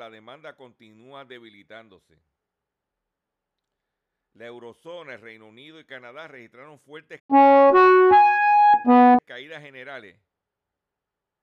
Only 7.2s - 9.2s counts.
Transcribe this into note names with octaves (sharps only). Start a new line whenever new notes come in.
C#4
F#4
G#5
B3